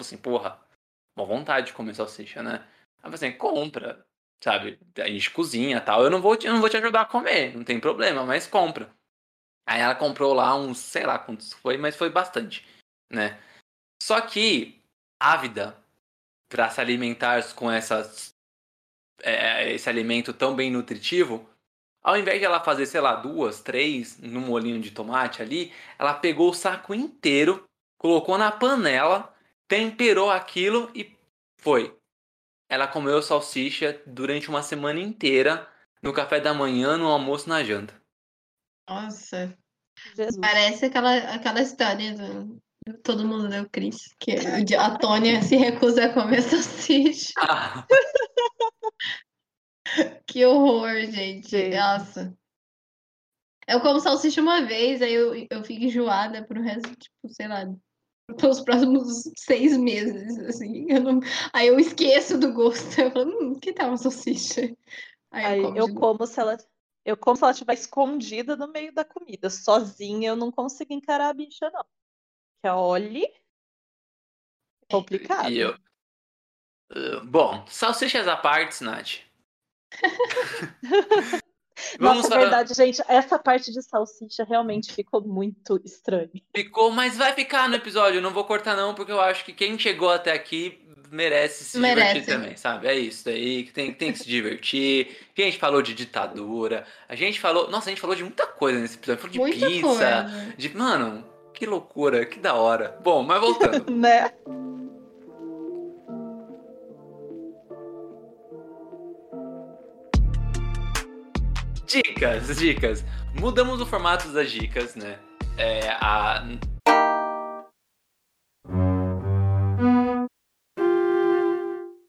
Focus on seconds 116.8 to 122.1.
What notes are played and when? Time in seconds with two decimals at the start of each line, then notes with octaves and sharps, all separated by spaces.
116.86 A#3 D#4 E4 G4
118.68 F#2
119.20 G2
119.79 B3
120.77 F4 G4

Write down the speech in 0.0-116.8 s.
assim, porra, uma vontade de comer salsicha, né? Aí falei assim, compra, sabe? A gente cozinha tal. Eu não, vou te, eu não vou te ajudar a comer, não tem problema, mas compra. Aí ela comprou lá uns, sei lá quantos foi, mas foi bastante, né? Só que, ávida para se alimentar com essas, é, esse alimento tão bem nutritivo, ao invés de ela fazer, sei lá, duas, três no molinho de tomate ali, ela pegou o saco inteiro, colocou na panela, temperou aquilo e foi. Ela comeu salsicha durante uma semana inteira, no café da manhã, no almoço, na janta. Nossa, Jesus. parece aquela, aquela história do, do Todo Mundo Deu Cris, que a Tônia se recusa a comer salsicha. Ah, Que horror, gente. Nossa. Eu como salsicha uma vez, aí eu, eu fico enjoada pro resto, tipo, sei lá, pelos próximos seis meses, assim. Eu não... Aí eu esqueço do gosto. Eu falo, hum, que tal uma salsicha? Aí, Aí eu como. eu como se ela. Eu como se ela estiver escondida no meio da comida. Sozinha eu não consigo encarar a bicha, não. Que olhe. É complicado. e eu. Uh, bom, salsichas à parte, Nath. Nossa, é para- verdade, gente. Essa parte de salsicha realmente ficou muito estranha. Ficou, mas vai ficar no episódio. Eu não vou cortar, não, porque eu acho que quem chegou até aqui merece se Merece. divertir também, sabe? É isso aí, que tem, tem que se divertir. A gente falou de ditadura, a gente falou. Nossa, a gente falou de muita coisa nesse episódio. Falou de Muita pizza, coisa. de. Mano, que loucura, que da hora. Bom, mas voltando. Né? Dicas, dicas. Mudamos o formato das dicas, né? É, a,